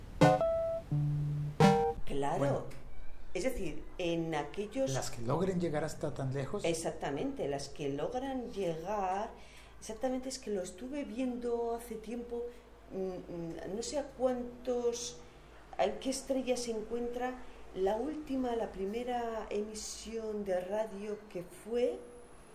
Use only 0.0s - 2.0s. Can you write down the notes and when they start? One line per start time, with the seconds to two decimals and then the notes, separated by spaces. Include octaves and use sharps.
0.21 C#3 E3 D4 C5 D#5 F#5
0.41 E5
0.92 D3
1.60 D3 D#3 G3 A#4 G5